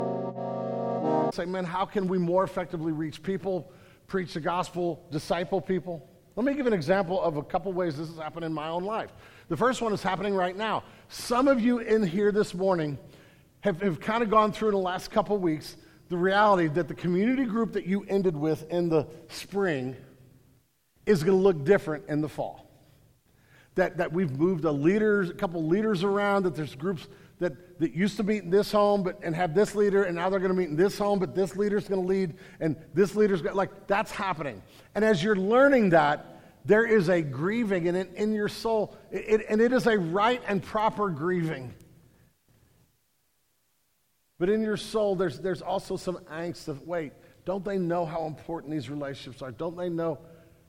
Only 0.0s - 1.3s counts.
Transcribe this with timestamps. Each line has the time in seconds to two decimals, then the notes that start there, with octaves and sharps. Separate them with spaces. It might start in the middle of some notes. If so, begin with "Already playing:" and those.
Already playing: C3 F#3 A#3
0.32 C3 F#3 A#3
1.01 C3 D#3 A#3 C4 D#4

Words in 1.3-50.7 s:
say, man, how can we more effectively reach people, preach the gospel, disciple people? Let me give an example of a couple ways this has happened in my own life. The first one is happening right now. Some of you in here this morning have, have kind of gone through in the last couple weeks the reality that the community group that you ended with in the spring is going to look different in the fall. That, that we've moved a leaders, a couple leaders around, that there's groups that, that used to meet in this home but, and have this leader, and now they're going to meet in this home, but this leader's going to lead, and this leader's going like, that's happening. And as you're learning that, there is a grieving in, in your soul, it, it, and it is a right and proper grieving. But in your soul, there's, there's also some angst of, wait, don't they know how important these relationships are? Don't they know?